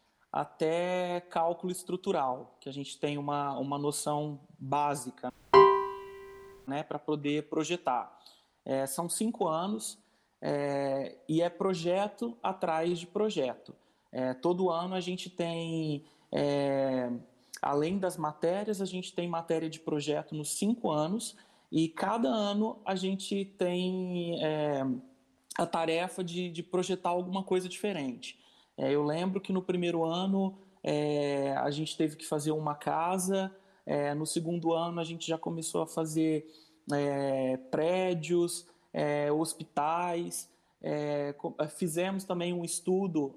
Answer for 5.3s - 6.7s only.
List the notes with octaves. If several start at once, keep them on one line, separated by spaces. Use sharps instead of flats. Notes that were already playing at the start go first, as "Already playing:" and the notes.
G4 B5 C6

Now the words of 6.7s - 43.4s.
né, para poder projetar. É, são cinco anos é, e é projeto atrás de projeto. É, todo ano a gente tem, é, além das matérias, a gente tem matéria de projeto nos cinco anos e cada ano a gente tem é, a tarefa de, de projetar alguma coisa diferente. É, eu lembro que no primeiro ano é, a gente teve que fazer uma casa. É, no segundo ano, a gente já começou a fazer é, prédios, hospitais. É, fizemos também um estudo